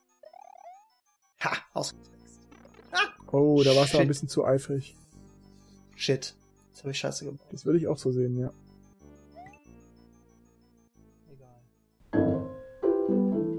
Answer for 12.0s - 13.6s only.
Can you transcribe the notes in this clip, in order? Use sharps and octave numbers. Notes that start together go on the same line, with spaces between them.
G#1 F#2 A2 E3 D#5 G#6
C5
E4 F4 G4 B4 C5
G3 B3
E3 A3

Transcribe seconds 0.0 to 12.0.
Ha, ausgetrickst. Oh, da warst du ein bisschen zu eifrig. Shit. Jetzt habe ich Scheiße gebaut. Das würde ich auch so sehen, ja. Egal.